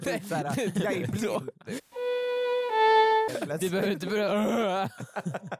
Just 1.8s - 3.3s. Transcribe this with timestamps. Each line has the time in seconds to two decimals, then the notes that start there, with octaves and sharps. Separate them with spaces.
1.97 B4
2.72 A4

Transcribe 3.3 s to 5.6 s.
du behöver inte börja...